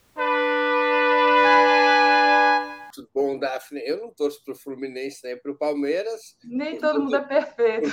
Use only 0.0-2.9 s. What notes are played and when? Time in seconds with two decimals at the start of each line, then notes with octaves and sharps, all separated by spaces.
0.18 D4 B4
1.44 G#5